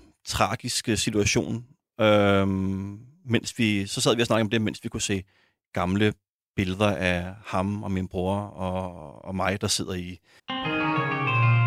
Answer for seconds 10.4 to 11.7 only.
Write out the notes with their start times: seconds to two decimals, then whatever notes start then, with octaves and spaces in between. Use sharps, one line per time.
10.50 C4
10.64 D#3 G#4
10.80 C#4
10.96 C#3 C#5
11.11 G4
11.27 A#2 C5
11.43 F4